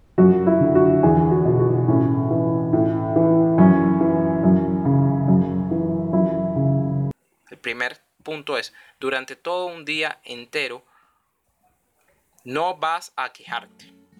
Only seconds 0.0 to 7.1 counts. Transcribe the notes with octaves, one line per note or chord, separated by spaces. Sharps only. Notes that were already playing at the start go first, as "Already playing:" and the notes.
F#2 F#4
E4
D3
F#4
E2 G#4
F#4
B2
F#4
A2 C#4
E3
A2
E3
F#2 C#4
E3
F#2
C#3
F#2
E3
F#2 E4
C#3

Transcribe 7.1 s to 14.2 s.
El primer punto es, durante todo un día entero, no vas a quejarte.